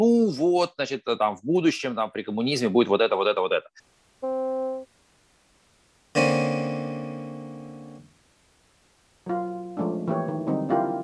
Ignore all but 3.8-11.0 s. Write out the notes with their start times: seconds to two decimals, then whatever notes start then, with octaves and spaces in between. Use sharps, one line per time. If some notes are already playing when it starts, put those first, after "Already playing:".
4.23 C4
6.15 D3 A#3 C4 C#4
9.26 F#3 F4
9.77 F3 G#3 A3 C#4 D4
10.08 E3 A#3 E4 G4 C#5
10.28 D#3
10.47 D3 F#3 G3 C4 D#4
10.69 D4 E4 F4 G4 A#4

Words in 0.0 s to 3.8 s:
ну вот, значит, там в будущем, там при коммунизме будет вот это, вот это, вот это.